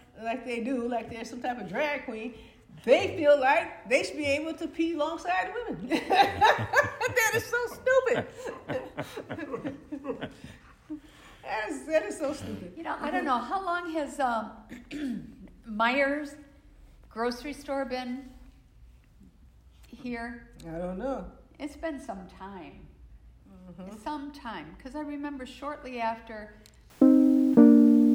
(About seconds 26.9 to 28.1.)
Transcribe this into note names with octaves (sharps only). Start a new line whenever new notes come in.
C4 D#4
A#3 D4